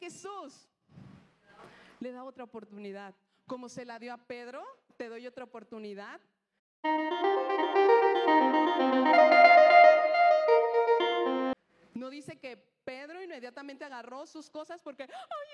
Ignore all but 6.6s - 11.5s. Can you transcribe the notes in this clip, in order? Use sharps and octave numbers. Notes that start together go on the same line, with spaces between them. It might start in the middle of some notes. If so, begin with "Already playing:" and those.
D#4
D#4
F4
G4
C5
G4
D#4
F4
G4
A#4
G4
F4
D#4
C4
D#4
F4
C4
C4
D#4
F5
D#5
F5
F5
D#5
F5
D#5
F5
D#5
A#4
A#4
A#4
F4
C4